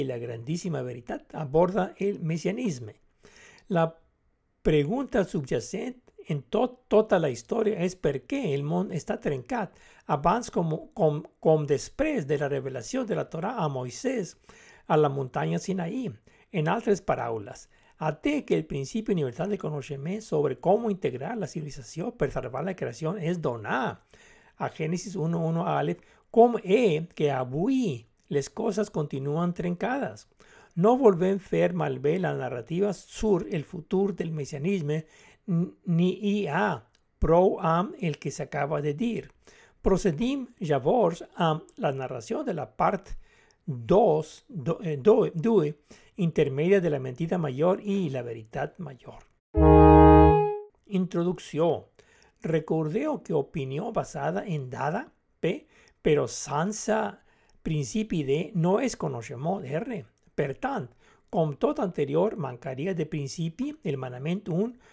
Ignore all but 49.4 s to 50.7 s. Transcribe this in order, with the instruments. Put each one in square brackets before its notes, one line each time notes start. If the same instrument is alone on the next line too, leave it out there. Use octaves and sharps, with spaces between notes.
[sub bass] D2 [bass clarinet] D#3 [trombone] D#4 [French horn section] G#4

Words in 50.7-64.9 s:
Introducción. Recordeo que opinión basada en dada P, pero sansa principi D no es coneixement R. Per tant, com tot anterior mancaria de principi, el manament 1